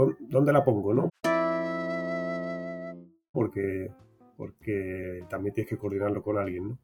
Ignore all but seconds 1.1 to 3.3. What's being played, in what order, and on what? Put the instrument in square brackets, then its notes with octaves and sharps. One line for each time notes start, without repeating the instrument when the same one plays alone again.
[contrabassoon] F2 [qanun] E4 D5 [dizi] E5